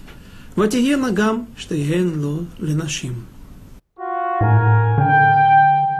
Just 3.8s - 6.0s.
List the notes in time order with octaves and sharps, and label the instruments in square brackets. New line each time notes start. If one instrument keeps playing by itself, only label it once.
[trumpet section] F4 F#4
[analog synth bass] A2 [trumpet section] A#4 G#5
[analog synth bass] D3 [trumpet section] G5